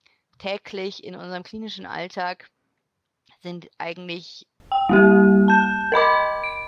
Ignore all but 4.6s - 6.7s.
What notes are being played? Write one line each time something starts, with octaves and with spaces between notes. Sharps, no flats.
G5
G3 A#3 G4
A5 G6
A#4 D#5 B5 D6
D7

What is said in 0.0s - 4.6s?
täglich in unserem klinischen Alltag, sind eigentlich